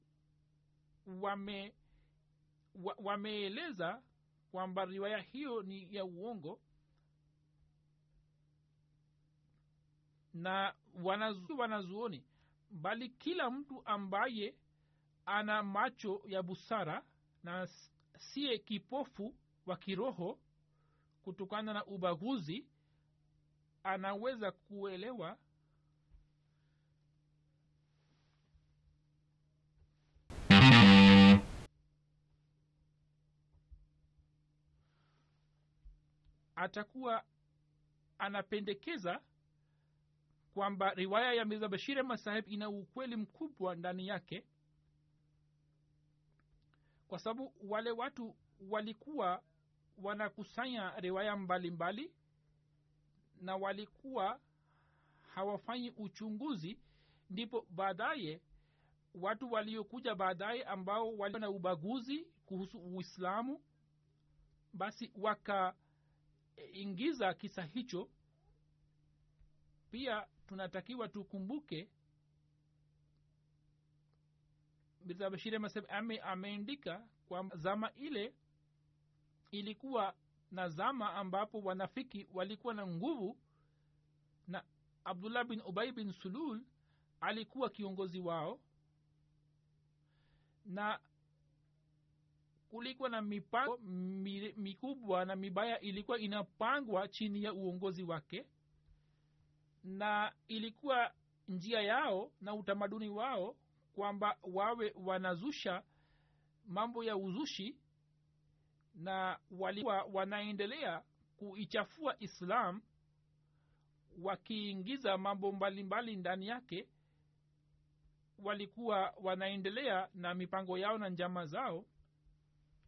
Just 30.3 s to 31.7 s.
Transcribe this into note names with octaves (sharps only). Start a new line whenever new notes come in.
G2
C3
A#2
G2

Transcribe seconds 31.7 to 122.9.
atakuwa anapendekeza kwamba riwaya ya mirza bashir ahmad saheb ina ukweli mkubwa ndani yake kwa sababu wale watu walikuwa wanakusanya riwaya mbalimbali mbali, na walikuwa hawafanyi uchunguzi ndipo baadaye watu waliokuja baadaye ambao na ubaguzi kuhusu uislamu basi wakaingiza kisa hicho pia tunatakiwa tukumbuke mirza bashir ame, ameandika kwamba zama ile ilikuwa na zama ambapo wanafiki walikuwa na nguvu na abdullah bin ubai bin sulul alikuwa kiongozi wao. Na kulikuwa na mipango mikubwa na mibaya ilikuwa inapangwa chini ya uongozi wake na ilikuwa njia yao na utamaduni wao kwamba wawe wanazusha mambo ya uzushi na walikuwa wanaendelea kuichafua islam wakiingiza mambo mbalimbali ndani yake. Walikuwa wanaendelea na mipango yao na njama zao